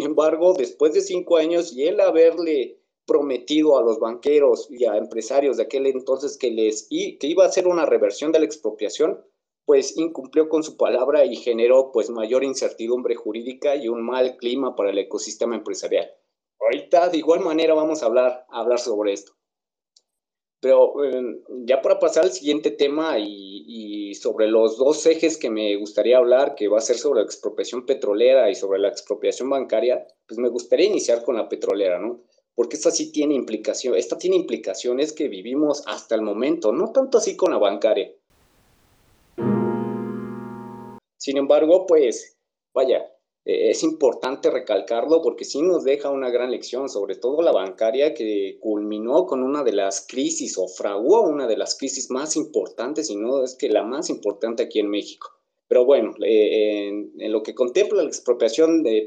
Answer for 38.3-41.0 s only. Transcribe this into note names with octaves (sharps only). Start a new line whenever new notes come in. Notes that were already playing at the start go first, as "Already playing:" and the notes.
B2 G#3 A#3 F4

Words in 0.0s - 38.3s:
embargo, después de cinco años y él haberle prometido a los banqueros y a empresarios de aquel entonces que les y, que iba a hacer una reversión de la expropiación, pues incumplió con su palabra y generó pues mayor incertidumbre jurídica y un mal clima para el ecosistema empresarial. Ahorita de igual manera vamos a hablar, hablar sobre esto. Pero em, ya para pasar al siguiente tema y, sobre los dos ejes que me gustaría hablar, que va a ser sobre la expropiación petrolera y sobre la expropiación bancaria, pues me gustaría iniciar con la petrolera, ¿no? Porque esta sí tiene implicación, esta tiene implicaciones que vivimos hasta el momento, no tanto así con la bancaria.